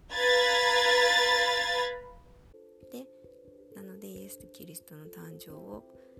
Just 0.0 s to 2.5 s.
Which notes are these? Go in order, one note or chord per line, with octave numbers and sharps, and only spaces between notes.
B4 F5 A#5 B5 G#6 A6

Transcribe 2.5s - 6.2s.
でなのでイエス・キリストの誕生を